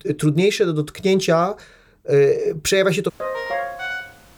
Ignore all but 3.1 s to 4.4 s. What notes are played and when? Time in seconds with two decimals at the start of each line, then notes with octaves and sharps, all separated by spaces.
3.20 C5 D#5
3.35 A#4
3.50 C#5 F5
3.80 F#5